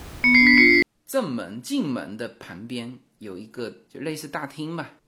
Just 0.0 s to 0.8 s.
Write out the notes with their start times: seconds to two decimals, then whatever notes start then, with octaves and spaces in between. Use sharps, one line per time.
0.24 B3 C#7
0.35 C7
0.41 D4
0.47 B6
0.58 F4 C#7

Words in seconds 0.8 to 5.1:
正门进门的旁边有一个就类似大厅吧。